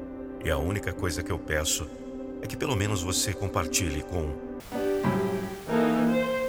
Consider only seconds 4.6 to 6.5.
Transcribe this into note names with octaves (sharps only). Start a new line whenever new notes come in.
B3 D4 G4
C2 F#2 A2
E3 A#3 D#4 A4 A#4
C5